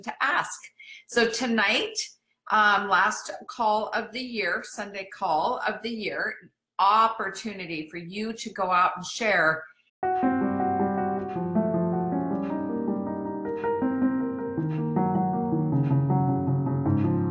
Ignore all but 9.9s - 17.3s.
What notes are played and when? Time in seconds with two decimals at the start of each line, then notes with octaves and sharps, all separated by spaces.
10.03 F#4
10.23 C4
10.41 G3
10.60 F#4
10.79 G3
10.98 F#4
11.18 F#4
11.35 F3
11.55 A3
11.74 F3
11.93 F#4
12.12 C#4
12.31 G3
12.50 D#4
12.69 A#3
12.88 G3
13.06 D#4
13.25 D#4
13.45 A#4
13.64 A#4
13.82 C4
14.02 C4
14.20 A#4
14.38 A#4
14.57 D#3
14.78 A#3
14.96 F#3
15.15 F#3
15.33 A#3
15.52 D#3
15.72 C#3
15.90 C#3
16.10 F#3
16.28 C#3
16.47 C#3
16.66 C#3
16.85 G#2
17.04 F3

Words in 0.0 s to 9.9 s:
to ask. So tonight, um, last call of the year, Sunday call of the year, opportunity for you to go out and share